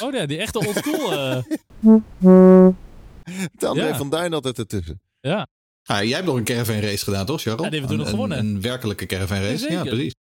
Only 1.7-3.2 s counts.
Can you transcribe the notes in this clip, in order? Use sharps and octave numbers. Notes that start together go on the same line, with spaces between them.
A3
F#3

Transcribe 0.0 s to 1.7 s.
Oh ja, die echte oldschool. eh